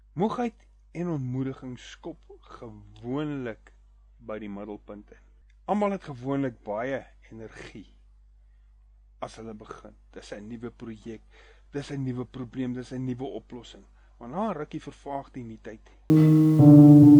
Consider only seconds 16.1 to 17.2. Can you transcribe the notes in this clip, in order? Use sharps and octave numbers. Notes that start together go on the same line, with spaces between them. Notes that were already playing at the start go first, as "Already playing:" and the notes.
Already playing: D#3
D3
D3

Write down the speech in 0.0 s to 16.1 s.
Moegheid en ontmoediging skop gewoonlik by die middelpunt in. Almal het gewoonlik baie energie as hulle begin. Dis 'n nuwe projek, dis 'n nuwe probleem, dis 'n nuwe oplossing. Maar na rukkie vervaag die nuutheid